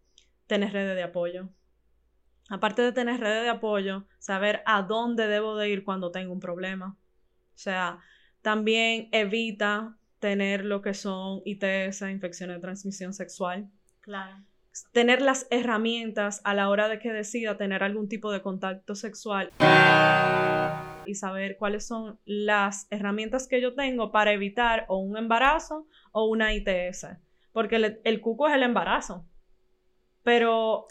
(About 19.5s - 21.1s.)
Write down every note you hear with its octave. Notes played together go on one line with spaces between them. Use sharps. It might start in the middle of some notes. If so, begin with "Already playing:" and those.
B2 D#3 F#3